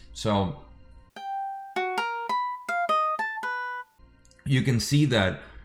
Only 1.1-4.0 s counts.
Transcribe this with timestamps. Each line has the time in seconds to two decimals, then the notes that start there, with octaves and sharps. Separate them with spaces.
1.16 G5
1.76 F#4
1.98 A#4
2.29 B5
2.69 F5
2.89 D#5
3.19 A5
3.43 B4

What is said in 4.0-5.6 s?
you can see that